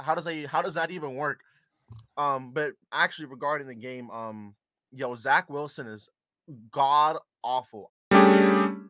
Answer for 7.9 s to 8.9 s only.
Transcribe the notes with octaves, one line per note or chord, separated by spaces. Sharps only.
G3 A3 C#4 D4 G4 G#4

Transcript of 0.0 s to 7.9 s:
How does they? How does that even work? Um, but actually, regarding the game, um, yo, Zach Wilson is god awful.